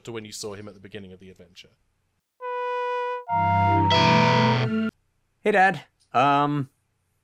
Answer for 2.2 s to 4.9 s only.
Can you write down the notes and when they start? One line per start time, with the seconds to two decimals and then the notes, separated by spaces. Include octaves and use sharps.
2.43 B4
3.29 G2 E3 F5 A#5
3.92 B2 A3 B4 E5 F6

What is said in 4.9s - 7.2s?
Hey, Dad. Um,